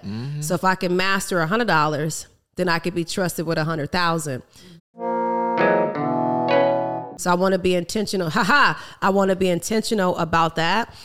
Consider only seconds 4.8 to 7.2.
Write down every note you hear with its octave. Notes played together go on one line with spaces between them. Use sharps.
F3 A#3
E3 F#3 G#3
B2 D3 E3 B3
C#4 B4 C#5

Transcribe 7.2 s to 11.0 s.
So I want to be intentional. Haha. I want to be intentional about that.